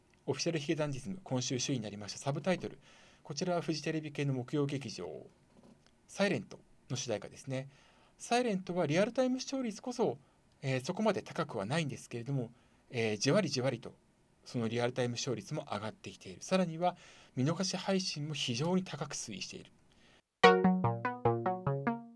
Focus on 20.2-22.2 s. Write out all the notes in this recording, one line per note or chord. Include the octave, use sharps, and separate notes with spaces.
F#3 F#4 A#4
F#3
A#2
B3
A#2
F#3
C#3
A#3